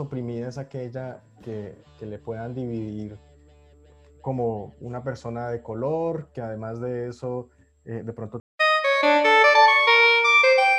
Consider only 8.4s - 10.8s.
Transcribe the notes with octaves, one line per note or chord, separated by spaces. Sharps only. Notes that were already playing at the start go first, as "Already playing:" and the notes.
D#5
C#5
D4
A4
D5
A5
C#6
A#4
D6
C5
G5